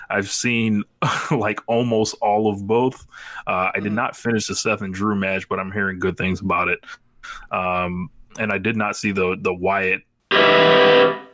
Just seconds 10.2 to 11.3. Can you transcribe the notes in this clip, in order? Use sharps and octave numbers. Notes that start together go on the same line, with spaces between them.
G4 G#4 B4 C#5 D#5 E5